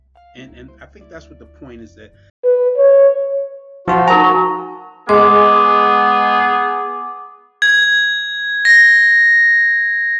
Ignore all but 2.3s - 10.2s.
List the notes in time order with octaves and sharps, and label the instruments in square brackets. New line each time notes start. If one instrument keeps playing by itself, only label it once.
[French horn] B4
C#5
[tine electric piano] F3 F4 [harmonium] F#4
[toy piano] D#4 A#4 G#5 [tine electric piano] A#5
[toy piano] A#4 C#6
[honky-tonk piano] G#3 [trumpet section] B3 G#4 [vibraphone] D6
[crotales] G#6
A#6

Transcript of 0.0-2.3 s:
And, and I think that's what the point is that,